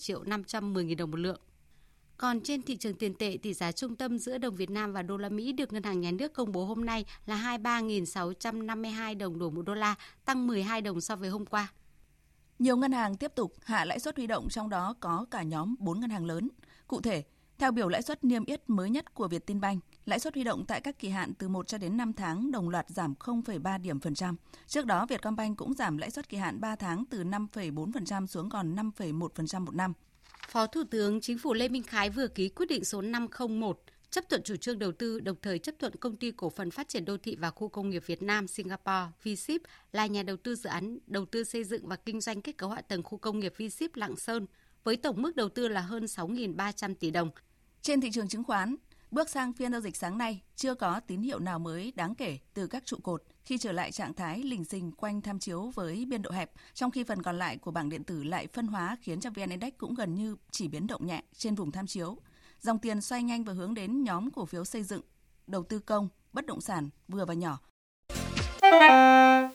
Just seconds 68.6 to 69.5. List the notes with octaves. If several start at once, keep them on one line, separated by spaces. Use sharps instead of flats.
G4
E4
D#4
C4